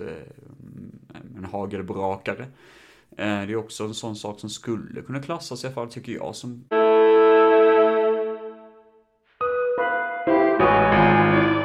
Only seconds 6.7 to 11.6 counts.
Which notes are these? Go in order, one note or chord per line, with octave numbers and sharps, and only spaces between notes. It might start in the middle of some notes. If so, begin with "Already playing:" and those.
A3 E4
B4 D#6
B4 F5
E4 G4 C5
A1 G#3 F#4 B4 C#5 G#5 D#6
G#1 F4
E4 D5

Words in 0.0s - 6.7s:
uh, en hagelbrakare. Eh, det är också en sån sak som skulle kunna klassas i alla fall tycker jag som